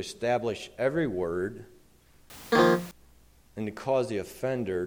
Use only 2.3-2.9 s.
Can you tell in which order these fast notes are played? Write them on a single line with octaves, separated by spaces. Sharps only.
A#3 D#3 F3